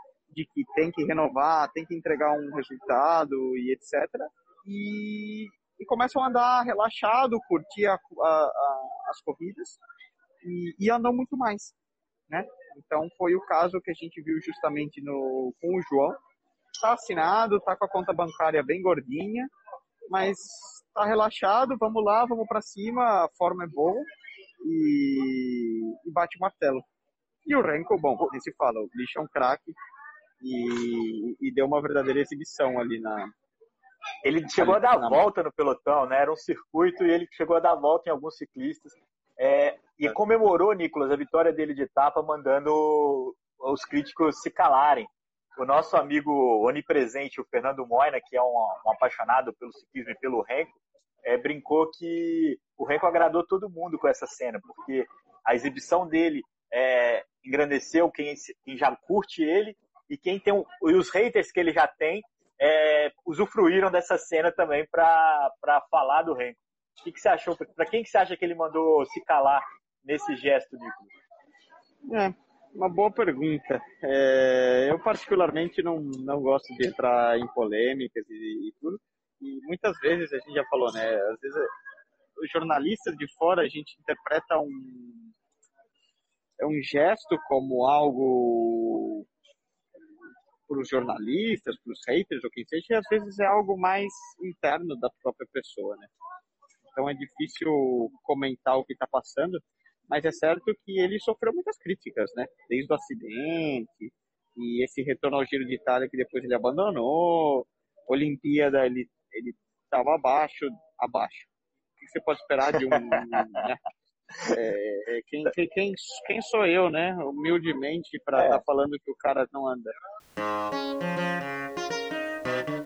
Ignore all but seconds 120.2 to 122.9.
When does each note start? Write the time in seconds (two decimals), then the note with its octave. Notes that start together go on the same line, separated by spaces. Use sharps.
120.37 G#2
120.72 C#4
121.01 F3
121.16 F3
121.41 C#3
121.77 F4
121.90 A#4
122.11 D#4
122.45 B2
122.67 D3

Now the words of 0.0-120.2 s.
de que tem que renovar, tem que entregar um resultado e etc. E, e começam a andar relaxado, curtir a, a, a, as corridas e, e andam muito mais, né? Então foi o caso que a gente viu justamente no, com o João. Tá assinado, tá com a conta bancária bem gordinha, mas tá relaxado, vamos lá, vamos para cima, a forma é boa e, e, bate o martelo. E o Renko, bom, nem se fala, o bicho é um craque e, e, deu uma verdadeira exibição ali na. Ele chegou ali, a dar na... volta no pelotão, né? Era um circuito e ele chegou a dar volta em alguns ciclistas. É, e é. comemorou, Nicolas, a vitória dele de etapa, mandando os críticos se calarem o nosso amigo onipresente, o Fernando Moina, que é um, um apaixonado pelo ciclismo e pelo Renko, é, brincou que o Renko agradou todo mundo com essa cena, porque a exibição dele é, engrandeceu quem, quem, já curte ele e quem tem e os haters que ele já tem é, usufruíram dessa cena também para falar do Renko. O que, que você achou? Para quem que você acha que ele mandou se calar nesse gesto, Nicolas? É, uma boa pergunta. É, eu particularmente não, não gosto de entrar em polêmicas e, e, tudo. E muitas vezes a gente já falou, né? Às vezes os jornalistas de fora a gente interpreta um é um gesto como algo para os jornalistas, para os haters ou quem seja, e às vezes é algo mais interno da própria pessoa, né? Então é difícil comentar o que está passando mas é certo que ele sofreu muitas críticas, né? Desde o acidente, e esse retorno ao Giro de Itália que depois ele abandonou, Olimpíada ele ele estava abaixo, abaixo. O que você pode esperar de um, né? É, é, quem, quem, quem, sou eu, né? Humildemente para estar é. tá falando que o cara não anda,